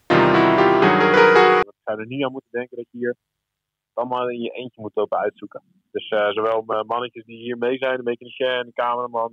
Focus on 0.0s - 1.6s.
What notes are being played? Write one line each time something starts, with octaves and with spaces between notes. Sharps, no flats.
E2 C3 D#3 G3 D#4 F4
E4 F#4
F4 G4
G2 D#3 F#3 F#4 G#4
G#4 A#4
B4
G#4 A#4
F#4 G#4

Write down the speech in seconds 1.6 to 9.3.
Want ik zou er niet aan moeten denken dat je hier allemaal in je eentje moet lopen uitzoeken. Dus uh, zowel mannetjes die hier mee zijn, een beetje de share en de cameraman,